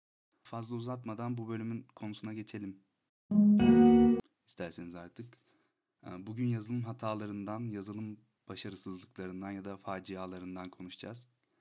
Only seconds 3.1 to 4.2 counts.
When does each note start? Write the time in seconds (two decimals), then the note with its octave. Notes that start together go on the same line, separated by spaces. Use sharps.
3.31 G#3
3.60 D#2 A#3 B3 F#4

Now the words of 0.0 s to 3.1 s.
Fazla uzatmadan bu bölümün konusuna geçelim